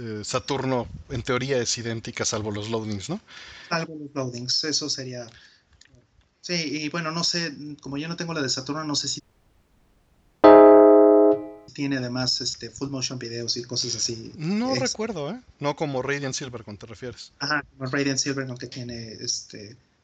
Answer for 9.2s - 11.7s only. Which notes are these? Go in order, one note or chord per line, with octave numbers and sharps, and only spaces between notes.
D#4 G#4 C5 E5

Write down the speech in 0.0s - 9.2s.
Saturno en teoría es idéntica salvo los loadings, ¿no? Salvo los loadings, eso sería... Sí, y bueno, no sé, como yo no tengo la de Saturno, no sé si